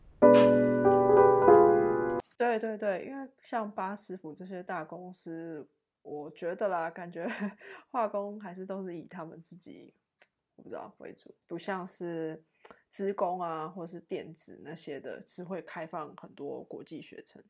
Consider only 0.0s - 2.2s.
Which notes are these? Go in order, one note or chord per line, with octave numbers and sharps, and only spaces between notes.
B2 G#3 D4 B4 D5
G4
G#4
G4 B4
B4
F4 G#4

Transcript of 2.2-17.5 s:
对对对，因为像巴师傅这些大公司。我觉得啦，感觉化工还是都是以他们自己，我不知道为主，不像是资工啊，或是电子那些的，是会开放很多国际学程。